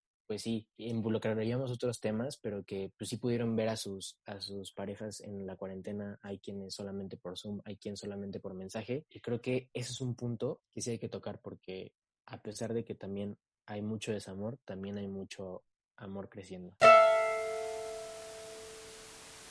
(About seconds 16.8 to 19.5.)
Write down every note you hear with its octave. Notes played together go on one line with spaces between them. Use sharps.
A4 E5 F5